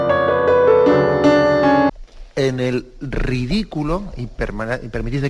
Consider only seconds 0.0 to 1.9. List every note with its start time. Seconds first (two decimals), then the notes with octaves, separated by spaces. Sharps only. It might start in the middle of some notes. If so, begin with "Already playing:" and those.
Already playing: F#1 F2 F3 D5
0.09 C#5
0.28 B4
0.48 B4
0.67 A4
0.86 D2 C#3 F#3 D4
1.24 D4
1.63 C#4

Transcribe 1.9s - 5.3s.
en el ridículo, y, y permitidme